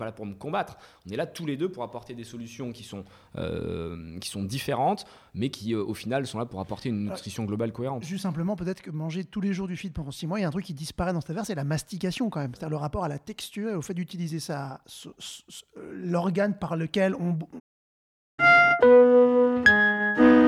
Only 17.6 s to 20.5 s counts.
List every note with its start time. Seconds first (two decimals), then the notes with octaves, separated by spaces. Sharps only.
18.41 F5
18.82 B3 B4
19.66 G#3 G#6
20.17 B3 D#4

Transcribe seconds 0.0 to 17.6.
là pour me combattre. On est là tous les deux pour apporter des solutions qui sont, qui sont différentes, mais qui, au final, sont là pour apporter une nutrition globale cohérente. Juste simplement, peut-être que manger tous les jours du feed pendant 6 mois, il y a un truc qui disparaît dans cette affaire, c'est la mastication quand même. C'est-à-dire le rapport à la texture et au fait d'utiliser ça, l'organe par lequel on,